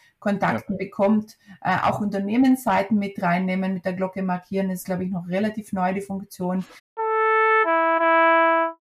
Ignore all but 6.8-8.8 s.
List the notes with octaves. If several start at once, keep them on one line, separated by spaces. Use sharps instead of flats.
A4
E4
E4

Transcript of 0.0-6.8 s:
Kontakten ja. bekommt. Äh, auch Unternehmensseiten mit reinnehmen, mit der Glocke markieren, das ist, glaube ich, noch relativ neu, die Funktion,